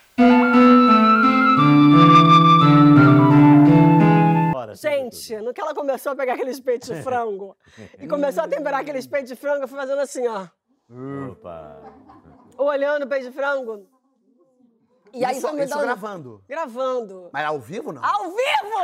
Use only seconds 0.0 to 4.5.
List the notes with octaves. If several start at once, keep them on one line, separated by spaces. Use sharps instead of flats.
B3 F5
A5
F6
B3 E6
A3
F6
C4 E6
E6
F6
E6
D3 D6
E3
D3 E6
C3 F6
D6
B5
D3 A5
A5
F5
E3 A5
G#3 G#5
A5